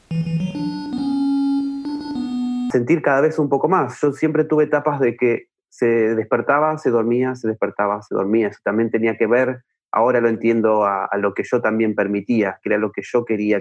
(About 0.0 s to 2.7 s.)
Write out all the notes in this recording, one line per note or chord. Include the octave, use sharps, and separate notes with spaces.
E3
E3
F#3
D4
B3
C#4
D4
D4
B3